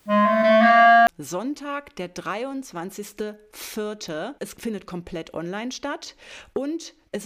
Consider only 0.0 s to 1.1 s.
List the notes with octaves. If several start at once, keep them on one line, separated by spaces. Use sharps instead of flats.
G#3
A3
A3
A#3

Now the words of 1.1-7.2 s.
Sonntag, der 23.04. Es findet komplett online statt und es